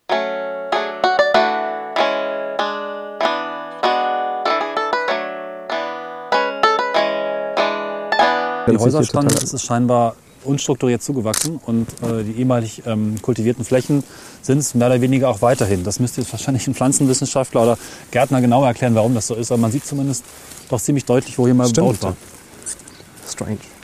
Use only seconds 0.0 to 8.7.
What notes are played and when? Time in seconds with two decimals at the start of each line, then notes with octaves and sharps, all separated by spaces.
0.09 F#3 A3 C#4
0.72 F#3 A3 D4 G#4
1.04 F#4
1.19 D5
1.34 E3 A3 D4 F#4
1.96 E3 G#3 C#4
2.59 G#3 D4
3.21 E3 B3 D4
3.83 G#3 B3 D4 F#4
4.45 G#3 D4 A4
4.50 E3
4.61 G#4
4.77 A4
4.93 B4
5.08 F#3 A3 D4 C#5
5.70 E3 B3 D4
6.32 G#3 C#4 B4
6.63 A4
6.79 B4
6.94 E3 G#3 C#4
7.57 E3 G#3 D4
8.12 A5
8.19 E3 B3 D4 G#5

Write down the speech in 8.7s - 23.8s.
wo die Häuser standen, ist es scheinbar unstrukturiert zugewachsen und äh, die ehemalig ähm, kultivierten Flächen sind es mehr oder weniger auch weiterhin. Das müsste jetzt wahrscheinlich ein Pflanzenwissenschaftler oder Gärtner genau erklären, warum das so ist, aber man sieht zumindest doch ziemlich deutlich, wo hier mal Stimmt. gebaut war. Strange.